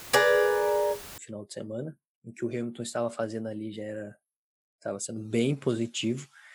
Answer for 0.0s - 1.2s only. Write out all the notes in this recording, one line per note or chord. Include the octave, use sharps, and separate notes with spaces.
G#4 A#4 B4 D5